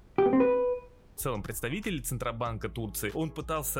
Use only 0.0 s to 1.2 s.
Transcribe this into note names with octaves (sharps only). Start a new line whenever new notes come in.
G4
B3
C4
B4